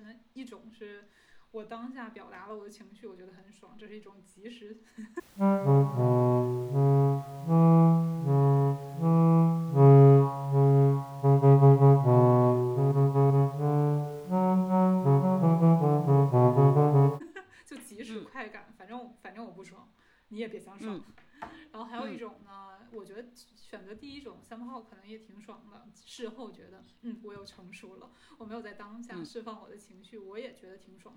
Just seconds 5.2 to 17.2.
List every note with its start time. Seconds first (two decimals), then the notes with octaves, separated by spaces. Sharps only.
5.39 G3
5.63 C#3
5.89 B2
6.66 C#3
7.42 E3
8.18 C#3
8.94 E3
9.70 C#3
10.46 C#3
11.22 C#3
11.41 C#3
11.61 C#3
11.80 C#3
11.99 B2
12.75 C#3
12.93 C#3
13.13 C#3
13.31 C#3
13.51 D3
14.27 F#3
14.66 F#3
15.04 C#3
15.22 F#3
15.40 E3
15.60 E3
15.79 D3
16.04 C#3
16.30 B2
16.55 C#3
16.74 D3
16.93 C#3